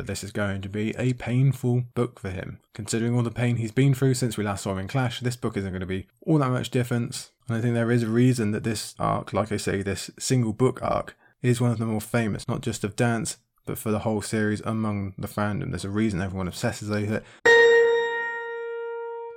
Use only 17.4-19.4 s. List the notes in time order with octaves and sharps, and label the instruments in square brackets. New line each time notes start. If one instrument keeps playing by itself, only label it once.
[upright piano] A#4 [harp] A#6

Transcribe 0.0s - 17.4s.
This is going to be a painful book for him. Considering all the pain he's been through since we last saw him in Clash, this book isn't going to be all that much difference. And I think there is a reason that this arc, like I say, this single book arc, is one of the more famous, not just of Dance, but for the whole series among the fandom. There's a reason everyone obsesses over it,